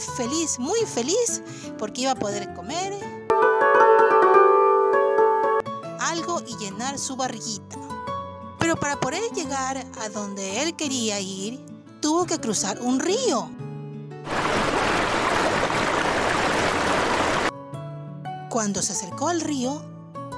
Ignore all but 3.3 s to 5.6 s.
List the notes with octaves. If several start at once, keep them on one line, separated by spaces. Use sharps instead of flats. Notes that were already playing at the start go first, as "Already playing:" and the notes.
Already playing: A3 D4 G4 A4
B4
C#5
B4
A4
A4
G4
F#4
G4
C#5
A4
C#5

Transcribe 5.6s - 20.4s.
algo y llenar su barriguita. Pero para poder llegar a donde él quería ir, tuvo que cruzar un río. Cuando se acercó al río,